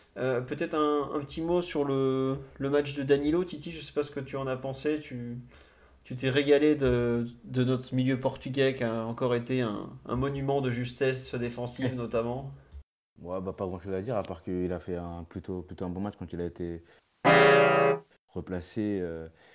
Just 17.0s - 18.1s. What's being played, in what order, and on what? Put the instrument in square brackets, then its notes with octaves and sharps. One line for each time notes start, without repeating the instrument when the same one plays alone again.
[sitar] E2 C#3 G3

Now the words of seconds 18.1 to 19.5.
replacé euh,